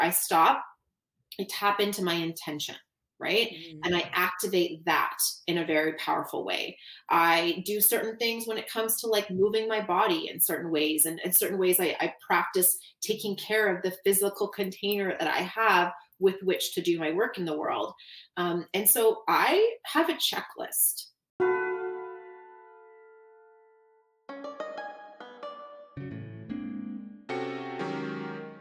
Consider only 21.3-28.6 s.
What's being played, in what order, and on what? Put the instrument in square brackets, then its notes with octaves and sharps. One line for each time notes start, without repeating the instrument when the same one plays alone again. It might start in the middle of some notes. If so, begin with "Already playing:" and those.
[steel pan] F#4 [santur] A4 B4 F5
[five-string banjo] C#4
D5
D#5
G#5
B3
D5
[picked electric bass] C#3 F#3
A2 E3
G#3 A#3 C4 D4
[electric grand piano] C3 C#4 F#4 A4 G5 C#7
D#3 F#3 G#3 C#4 G4 A#4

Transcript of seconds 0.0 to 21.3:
I stop, I tap into my intention right? Mm-hmm. And I activate that in a very powerful way. I do certain things when it comes to like moving my body in certain ways. And in certain ways, I, I practice taking care of the physical container that I have with which to do my work in the world. Um, and so I have a checklist.